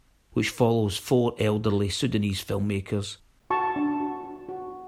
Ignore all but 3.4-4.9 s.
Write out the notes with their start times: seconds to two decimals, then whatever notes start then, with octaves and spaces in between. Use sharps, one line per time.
3.50 F#4 A5 C#6
3.76 D4
4.00 F#4
4.24 F#4
4.49 F#4